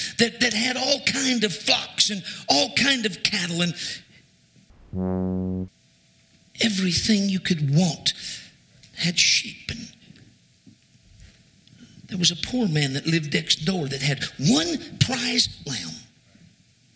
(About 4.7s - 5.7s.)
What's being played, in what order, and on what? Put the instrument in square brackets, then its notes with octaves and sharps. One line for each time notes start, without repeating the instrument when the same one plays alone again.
[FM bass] F#2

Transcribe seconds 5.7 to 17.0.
everything you could want had sheep and there was a poor man that lived next door that had one prize lamb.